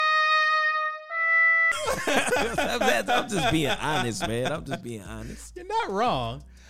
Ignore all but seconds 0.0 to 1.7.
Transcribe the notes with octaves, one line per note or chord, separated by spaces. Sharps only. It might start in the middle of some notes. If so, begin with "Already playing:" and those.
Already playing: D#5
E5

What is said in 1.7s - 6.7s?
I'm, I'm just being honest, man. I'm just being honest. You're not wrong.